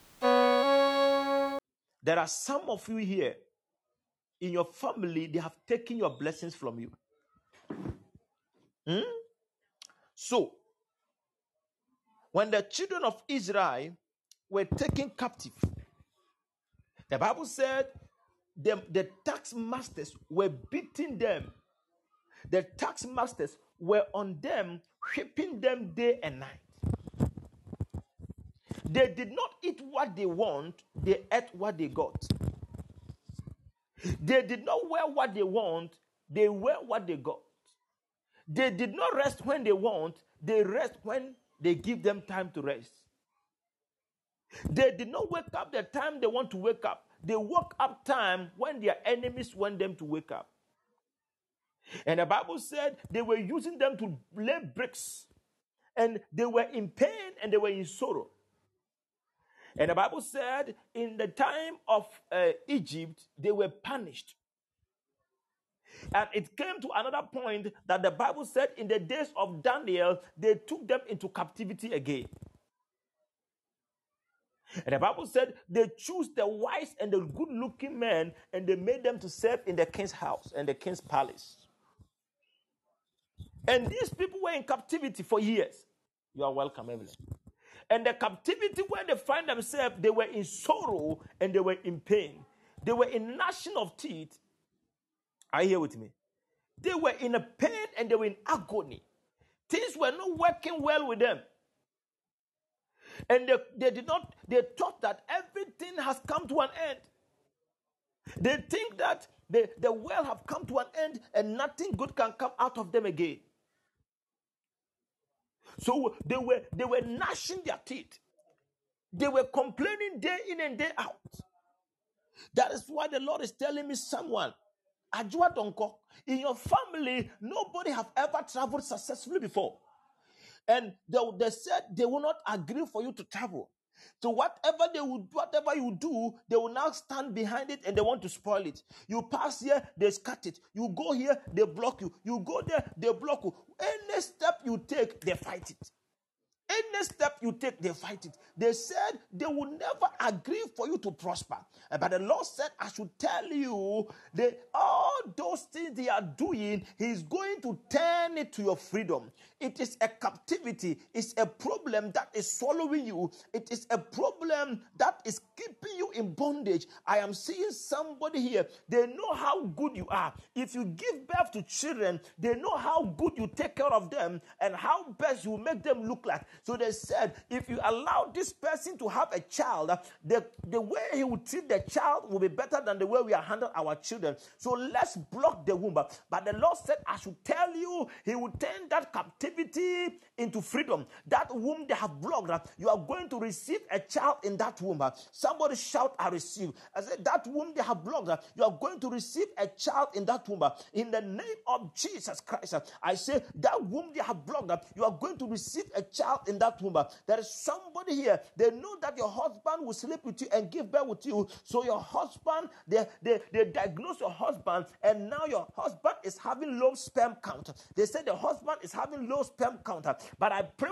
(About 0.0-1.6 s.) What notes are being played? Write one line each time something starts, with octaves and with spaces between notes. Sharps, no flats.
B3 C#5
C#4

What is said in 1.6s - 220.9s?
There are some of you here in your family, they have taken your blessings from you. Hmm? So, when the children of Israel were taken captive, the Bible said the, the tax masters were beating them. The tax masters were on them, whipping them day and night. They did not eat what they want, they ate what they got. They did not wear what they want, they wear what they got. They did not rest when they want, they rest when they give them time to rest. They did not wake up the time they want to wake up. They woke up time when their enemies want them to wake up. And the Bible said they were using them to lay bricks. And they were in pain and they were in sorrow. And the Bible said in the time of uh, Egypt, they were punished. And it came to another point that the Bible said in the days of Daniel, they took them into captivity again. And the Bible said they chose the wise and the good looking men and they made them to serve in the king's house and the king's palace. And these people were in captivity for years. You are welcome, Evelyn. And the captivity where they find themselves, they were in sorrow and they were in pain. They were in gnashing of teeth. Are you here with me? They were in a pain and they were in agony. Things were not working well with them. And they, they did not, they thought that everything has come to an end. They think that the, the world have come to an end and nothing good can come out of them again. So they were they were gnashing their teeth. They were complaining day in and day out. That is why the Lord is telling me someone, Ajua Donko, in your family, nobody have ever traveled successfully before. And they, they said they will not agree for you to travel. So whatever they would, whatever you do, they will now stand behind it and they want to spoil it. You pass here, they cut it. You go here, they block you. You go there, they block you. Any step you take, they fight it. Any step you take, they fight it. They said they will never agree for you to prosper. Eh, but the Lord said, I should tell you that all those things they are doing, He's going to turn it to your freedom. It is a captivity, it's a problem that is swallowing you, it is a problem that is keeping you in bondage. I am seeing somebody here, they know how good you are. If you give birth to children, they know how good you take care of them and how best you make them look like. So they said, if you allow this person to have a child, uh, the, the way he will treat the child will be better than the way we are handling our children. So let's block the womb. Uh, but the Lord said, I should tell you, He will turn that captivity into freedom. That womb they have blocked, uh, you are going to receive a child in that womb. Somebody shout, I receive. I said, that womb they have blocked, you are going to receive a child in that womb. In the name of Jesus Christ, I say, that womb they have blocked, you are going to receive a child in that womb. There is somebody here, they know that your husband will sleep with you and give birth with you. So your husband, they, they, they diagnose your husband, and now your husband is having low sperm count. They say the husband is having low sperm count. But I pray